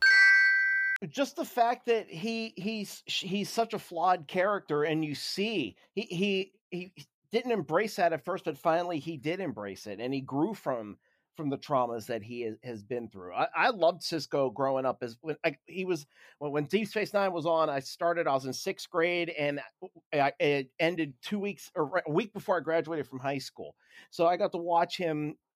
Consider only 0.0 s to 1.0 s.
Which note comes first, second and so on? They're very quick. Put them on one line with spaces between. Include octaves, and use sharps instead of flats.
G6 C#7 B6